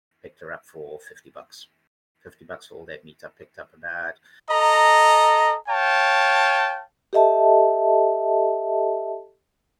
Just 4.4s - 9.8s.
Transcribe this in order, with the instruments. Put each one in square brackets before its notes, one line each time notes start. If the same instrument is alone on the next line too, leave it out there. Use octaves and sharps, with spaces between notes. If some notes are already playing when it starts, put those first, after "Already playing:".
[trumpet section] A4 D#5 A#5
C#5 F5 G5 A5
[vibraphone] G4 A4 D#5 E5 A5